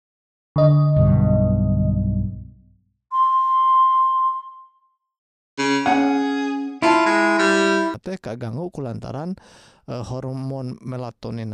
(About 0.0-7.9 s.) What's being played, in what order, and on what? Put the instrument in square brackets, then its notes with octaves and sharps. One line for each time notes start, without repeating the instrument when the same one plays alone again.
[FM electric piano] D3 D#5
[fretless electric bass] B1 G2 B2
[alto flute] C6
[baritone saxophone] C#3
[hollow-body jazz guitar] C#4 F#5 [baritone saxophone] G#4
[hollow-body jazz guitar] E4 A5 [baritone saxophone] F4
[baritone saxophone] G#3
G3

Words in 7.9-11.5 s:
teh kaganggu kulantaran e, hormon melatonin